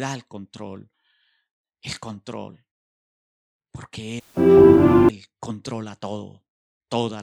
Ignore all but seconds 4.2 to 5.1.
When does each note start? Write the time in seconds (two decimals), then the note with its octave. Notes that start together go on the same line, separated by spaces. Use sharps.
4.37 F2 E4 G4
4.57 G1
4.77 C3 D4 F4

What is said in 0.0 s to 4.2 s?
da el control? El control. Porque